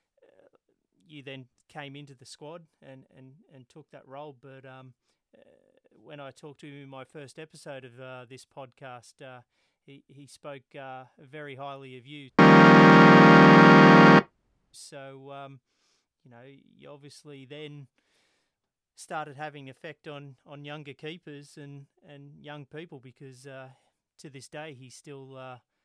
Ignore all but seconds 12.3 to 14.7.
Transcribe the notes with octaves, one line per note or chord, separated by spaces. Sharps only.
D#3 F3 G3 A#3 C#4